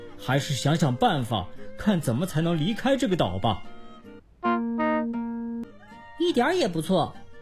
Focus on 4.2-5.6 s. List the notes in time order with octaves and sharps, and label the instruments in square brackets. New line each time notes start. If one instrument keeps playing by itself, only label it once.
[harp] A#3 [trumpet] F4
[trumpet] D#4
[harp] A#3